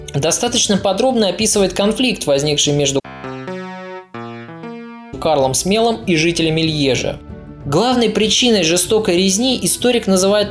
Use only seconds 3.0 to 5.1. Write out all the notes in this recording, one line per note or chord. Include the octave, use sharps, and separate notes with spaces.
C2
C3
F#3
A#2
E3
A#3